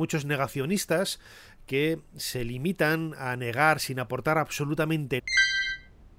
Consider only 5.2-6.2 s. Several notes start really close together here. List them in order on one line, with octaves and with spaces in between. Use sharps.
C7 B6 G6